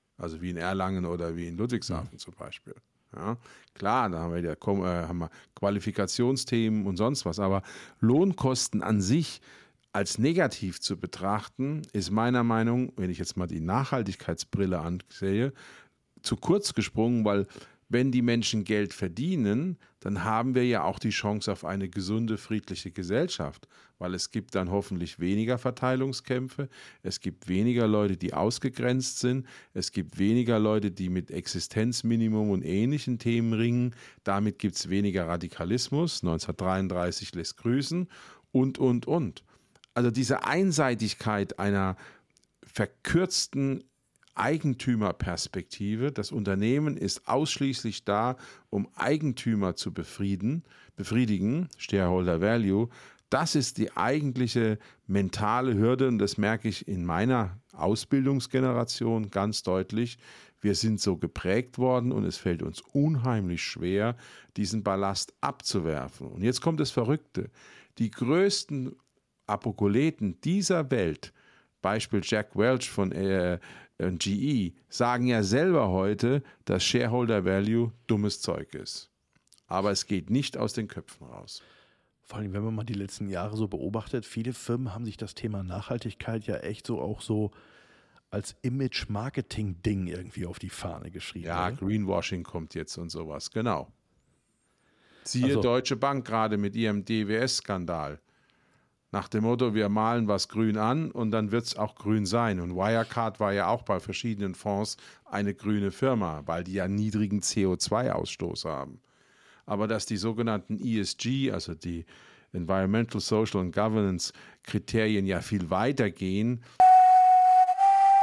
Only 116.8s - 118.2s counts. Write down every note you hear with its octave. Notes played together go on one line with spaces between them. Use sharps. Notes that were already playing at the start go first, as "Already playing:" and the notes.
Already playing: F#5
F#5
G5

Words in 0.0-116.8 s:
Also wie in Erlangen oder wie in Ludwigshafen mhm. zum Beispiel. Ja, klar, da haben wir, ja, äh, haben wir Qualifikationsthemen und sonst was, aber Lohnkosten an sich als negativ zu betrachten, ist meiner Meinung, wenn ich jetzt mal die Nachhaltigkeitsbrille ansehe, zu kurz gesprungen, weil wenn die Menschen Geld verdienen, dann haben wir ja auch die Chance auf eine gesunde, friedliche Gesellschaft, weil es gibt dann hoffentlich weniger Verteilungskämpfe, es gibt weniger Leute, die ausgegrenzt sind, es gibt weniger Leute, die mit Existenzminimum und ähnlichen Themen ringen, damit gibt es weniger Radikalismus, 1933 lässt grüßen und, und, und. Also diese Einseitigkeit einer verkürzten Eigentümerperspektive. Das Unternehmen ist ausschließlich da, um Eigentümer zu befrieden, befriedigen, Shareholder Value. Das ist die eigentliche mentale Hürde und das merke ich in meiner Ausbildungsgeneration ganz deutlich. Wir sind so geprägt worden und es fällt uns unheimlich schwer, diesen Ballast abzuwerfen. Und jetzt kommt das Verrückte. Die größten Apokoleten dieser Welt Beispiel Jack Welch von äh, äh GE, sagen ja selber heute, dass Shareholder Value dummes Zeug ist. Aber es geht nicht aus den Köpfen raus. Vor allem, wenn man mal die letzten Jahre so beobachtet, viele Firmen haben sich das Thema Nachhaltigkeit ja echt so auch so als Image-Marketing-Ding irgendwie auf die Fahne geschrieben. Ja, oder? Greenwashing kommt jetzt und sowas, genau. Siehe also, Deutsche Bank gerade mit ihrem DWS-Skandal. Nach dem Motto, wir malen was grün an und dann wird es auch grün sein. Und Wirecard war ja auch bei verschiedenen Fonds eine grüne Firma, weil die ja niedrigen CO2-Ausstoß haben. Aber dass die sogenannten ESG, also die Environmental, Social and Governance Kriterien ja viel weiter gehen,